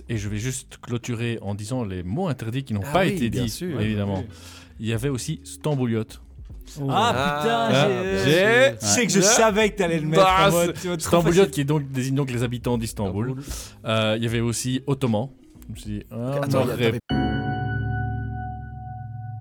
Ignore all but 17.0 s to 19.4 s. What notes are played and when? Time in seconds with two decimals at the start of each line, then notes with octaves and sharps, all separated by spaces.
17.09 C#2 A2 C3 F#5 F#6